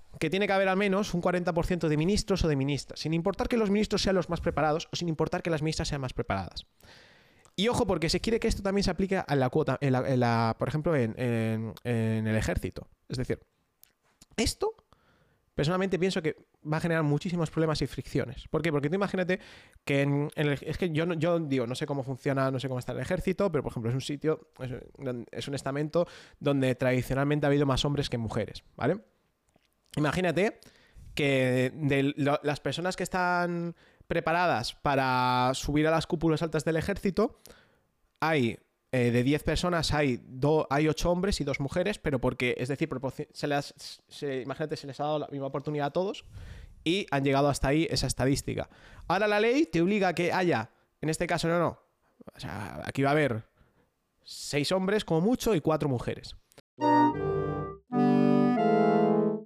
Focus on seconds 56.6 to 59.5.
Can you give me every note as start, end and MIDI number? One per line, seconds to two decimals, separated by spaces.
56.80 57.06 47
56.80 57.06 62
56.80 57.06 68
56.80 57.06 82
57.12 57.72 36
57.12 57.63 43
57.12 57.63 50
57.12 57.72 51
57.12 57.72 67
57.92 58.50 50
57.92 58.50 55
57.92 58.55 59
58.56 59.36 52
58.56 59.36 56
58.56 59.36 57
58.56 59.12 69
58.56 59.12 76
58.56 59.12 77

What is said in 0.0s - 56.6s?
que tiene que haber al menos un 40% de ministros o de ministras, sin importar que los ministros sean los más preparados o sin importar que las ministras sean más preparadas. Y ojo, porque se quiere que esto también se aplique a la cuota, en la- en la- por ejemplo, en, el ejército. Es decir, esto personalmente pienso que va a generar muchísimos problemas y fricciones. ¿Por qué? Porque tú imagínate que en, es que yo, yo digo, no sé cómo funciona, no sé cómo está el ejército, pero por ejemplo es un sitio, es, un- es un estamento donde tradicionalmente ha habido más hombres que mujeres, ¿vale? Imagínate que de las personas que están preparadas para subir a las cúpulas altas del ejército, hay eh, de 10 personas hay, do- hay 8 hombres y 2 mujeres, pero porque, es decir, se les, imagínate, se les ha dado la misma oportunidad a todos y han llegado hasta ahí esa estadística. Ahora la ley te obliga a que haya, en este caso no, no, o sea, aquí va a haber 6 hombres como mucho y 4 mujeres.